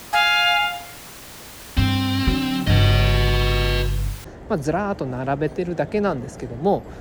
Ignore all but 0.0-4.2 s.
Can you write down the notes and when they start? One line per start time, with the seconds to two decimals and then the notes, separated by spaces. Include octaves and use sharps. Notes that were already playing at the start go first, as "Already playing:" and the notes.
0.13 F5 G#5
1.77 G2 C4
2.27 D3 F#3
2.67 G1 C#3 B4 D#5